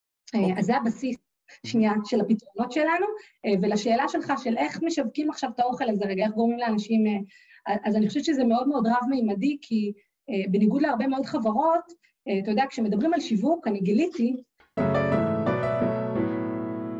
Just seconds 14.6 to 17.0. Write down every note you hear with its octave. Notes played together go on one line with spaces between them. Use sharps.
F#2 C#3 F#3 A3 E5
D5
G#2 E3 A3 E5
B2 F#3 B3 D5
E5
B2 F#3 A3
A2 F#3 B3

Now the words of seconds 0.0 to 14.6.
אוקיי. אז זה הבסיס. שנייה, של הפתרונות שלנו, ולשאלה שלך של איך משווקים עכשיו את האוכל הזה, רגע, איך גורמים לאנשים... אז אני חושבת שזה מאוד מאוד רב-מימדי, כי אה, בניגוד להרבה מאוד חברות, אה, אתה יודע, כשמדברים על שיווק, אני גיליתי,